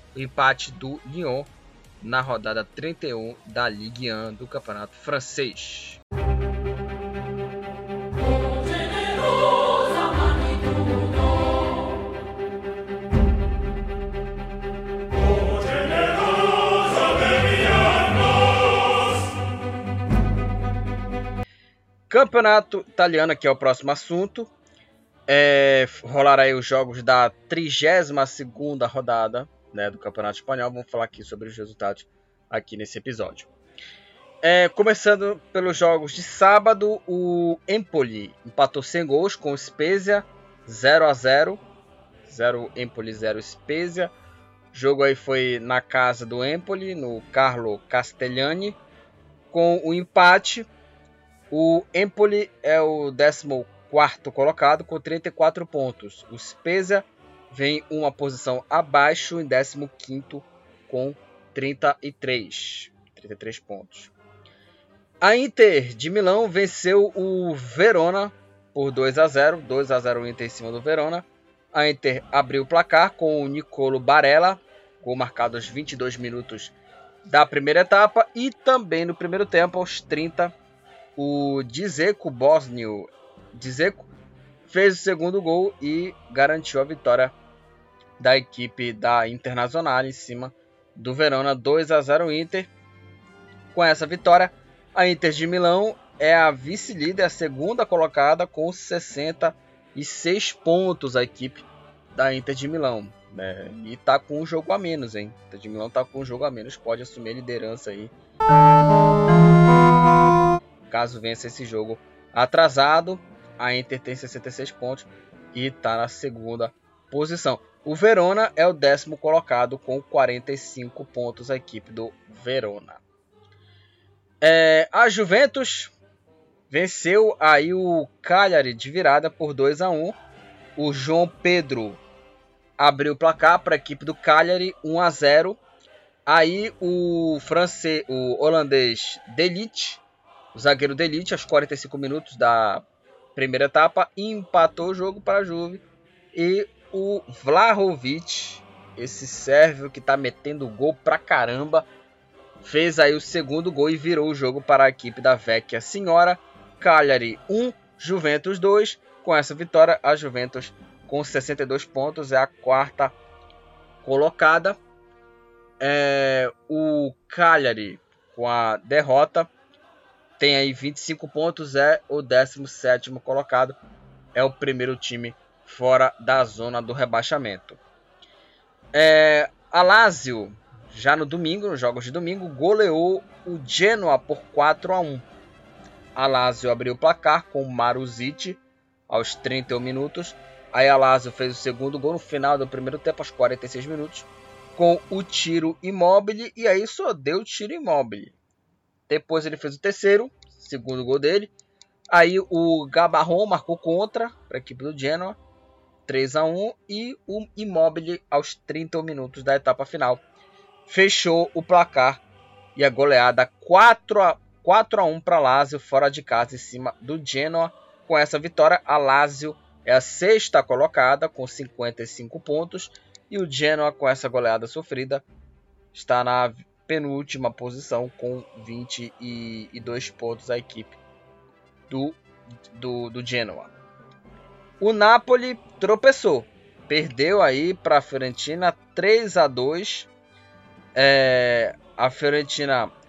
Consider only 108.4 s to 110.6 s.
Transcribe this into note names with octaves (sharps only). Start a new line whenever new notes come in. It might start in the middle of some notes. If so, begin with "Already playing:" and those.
Already playing: A4
D#3 D4
G#3
E3 F4
B3
F4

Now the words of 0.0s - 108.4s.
o empate do Lyon na rodada 31 da Ligue 1 do Campeonato Francês. Campeonato italiano, que é o próximo assunto. É, rolar aí os jogos da 32 rodada né, do Campeonato Espanhol. Vamos falar aqui sobre os resultados aqui nesse episódio. É, começando pelos jogos de sábado, o Empoli empatou sem gols com o Spezia 0 a 0 0 Empoli 0 Spezia. O jogo aí foi na casa do Empoli, no Carlo Castellani, com o empate o Empoli é o 14 colocado com 34 pontos. O Spezia vem uma posição abaixo em 15 com 33, 33 pontos. A Inter de Milão venceu o Verona por 2 a 0, 2 a 0 o Inter em cima do Verona. A Inter abriu o placar com o Nicolo Barella, gol marcado aos 22 minutos da primeira etapa e também no primeiro tempo aos 30 o Dzeko Bosnio Dzeko fez o segundo gol e garantiu a vitória da equipe da Internacional em cima do Verona 2 a 0 Inter. Com essa vitória, a Inter de Milão é a vice-líder, a segunda colocada com 66 pontos a equipe da Inter de Milão. Né? E tá com um jogo a menos, hein? A Inter de Milão tá com um jogo a menos, pode assumir a liderança aí